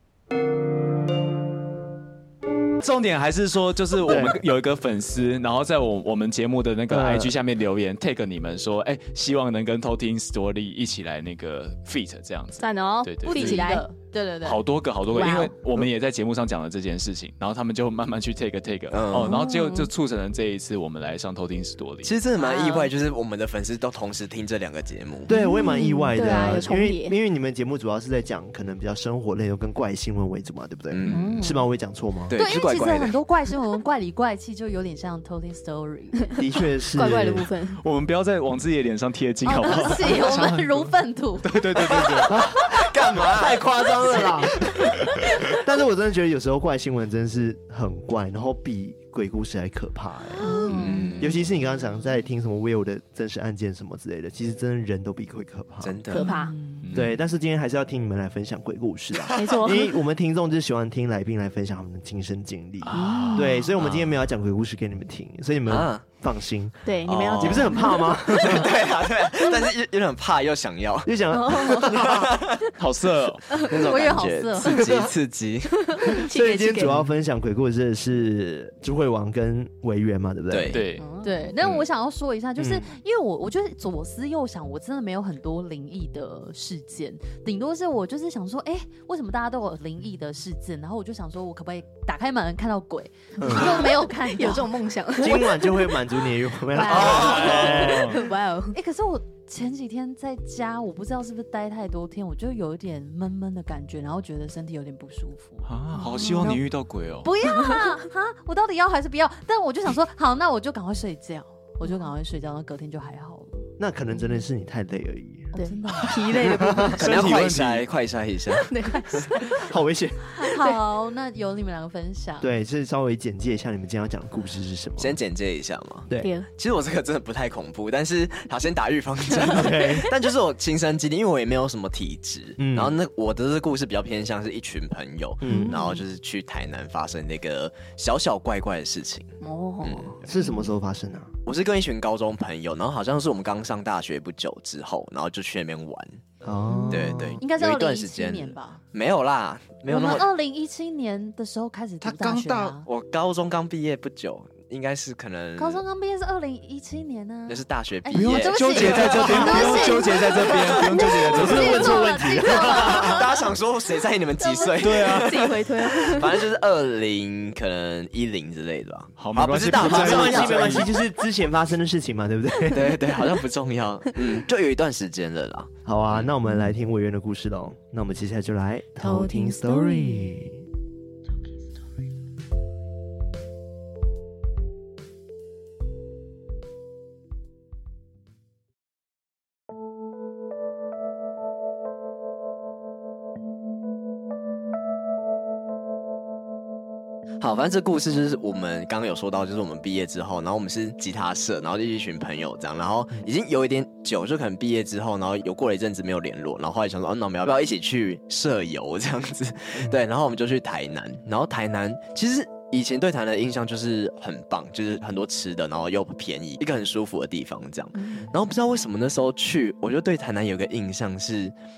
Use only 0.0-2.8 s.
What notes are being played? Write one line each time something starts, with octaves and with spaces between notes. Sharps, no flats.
D3 F3 C4 A#4 F#5
C5
D4 G#4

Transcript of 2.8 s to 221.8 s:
重点还是说，就是我们有一个粉丝，然后在我我们节目的那个 IG 下面留言 take 你们说，哎，希望能跟偷听 Story 一起来那个 feat 这样子。赞哦，对对，一起来。对对对，好多个好多个，因为我们也在节目上讲了这件事情，然后他们就慢慢去 take take 哦，然后就就促成了这一次我们来上偷听 Story。其实真的蛮意外，就是我们的粉丝都同时听这两个节目。对，我也蛮意外的，因为因为你们节目主要是在讲可能比较生活类，又跟怪新闻为主嘛，对不对？嗯，是吗？我会讲错吗？对，因为其实很多怪新闻、怪里怪气，就有点像偷听 Story。的确是怪怪的部分。我们不要再往自己的脸上贴金，好不好？是，我们 如粪土。对对对对对。干嘛？太夸张了啦！但是我真的觉得有时候怪新闻真是很怪，然后比鬼故事还可怕哎。嗯，尤其是你刚刚讲在听什么 Will 的真实案件什么之类的，其实真的人都比鬼可怕，真的可怕。对，但是今天还是要听你们来分享鬼故事啊， 没错，因为我们听众就喜欢听来宾来分享他们的亲身经历。对，所以我们今天没有要讲鬼故事给你们听，所以你们放心。对，你们要，你不是很怕吗？对啊，对，但是有点怕又想要，又想要，好色，那种感觉，刺激刺激。所以今天主要分享鬼故事的是朱慧王跟维园嘛，对不对？对。对。那我想要说一下，就是因为我我觉得左思右想，我真的没有很多灵异的事件，顶多是我就是想说，哎，为什么大家都有灵异的事件？然后我就想说，我可不可以打开门看到鬼？就没有看，有这种梦想， 今晚就会满足你的愿望。哇哦！哎，可是我前几天在家，我不知道是不是待太多天，我就有一点闷闷的感觉，然后觉得身体有点不舒服啊。好希望你遇到鬼哦！不要啊！哈，我到底要还是不要？但我就想说，好，那我就赶快睡觉，我就赶快睡觉，那隔天就还好了。那可能真的是你太累而已。对真的， 疲累的部分。可能要快筛快筛一下。对，好危险。好，那由你们两个分享。对，是稍微简介一下你们今天要讲的故事是什么。先简介一下嘛。对对，其实我这个真的不太恐怖，但是好先打预防针。但就是我亲身经历，因为我也没有什么体质，嗯然后那我的这个故事比较偏向是一群朋友，嗯然后就是去台南发生那个小小怪怪的事情。哦，是什么时候发生的啊？我是跟一群高中朋友，然后好像是我们刚上大学不久之后，然后就去那边玩。哦，对对，应该是有一二零一七段时间年吧。没有啦，没有我们那么。二零一七年的时候开始读大学啊，我高中刚毕业不久，应该是可能高中刚毕业是二零一七年呢那。是大学毕哎不用业。对不起纠结在这边，不用纠结在这边，不用纠结在这边。我是问错问题了，大家想说谁在意你们几岁？对啊，自己回推了。反正就是二零可能一零之类的吧。啊，好没关系没关系，没关系，就是之前发生的事情嘛，对不对？对对，好像不重要。嗯，就有一段时间了啦。好啊，那我们来听委员的故事喽。那我们接下来就来偷听 story。好，反正这故事就是我们刚刚有说到，就是我们毕业之后，然后我们是吉他社，然后就一群朋友这样，然后已经有一点久，就可能毕业之后，然后有过了一阵子没有联络，然后后来想说，哦，那我们要不要一起去社游这样子？对，然后我们就去台南，然后台南其实以前对台南的印象就是很棒，就是很多吃的，然后又便宜，一个很舒服的地方这样。然后不知道为什么那时候去，我就对台南有个印象是，